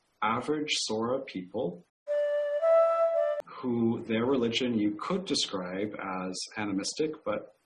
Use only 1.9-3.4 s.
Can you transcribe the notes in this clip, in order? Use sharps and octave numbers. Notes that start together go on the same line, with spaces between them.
D5
E5
D5